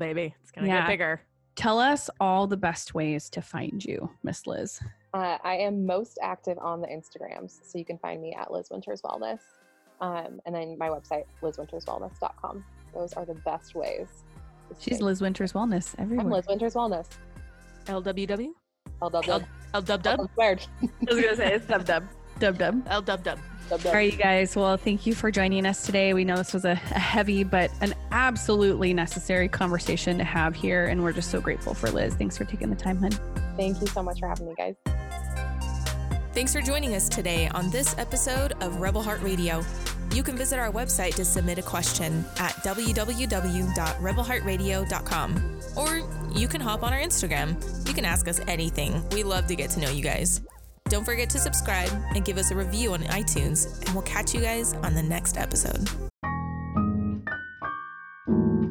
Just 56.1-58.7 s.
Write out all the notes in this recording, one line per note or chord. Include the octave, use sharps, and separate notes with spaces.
E1 G#5 C#6 A#6
F1 G#2 G#3 D#6
F#6 A6
C#6 D6 G6
D#2 G#2 E3 F#3 A3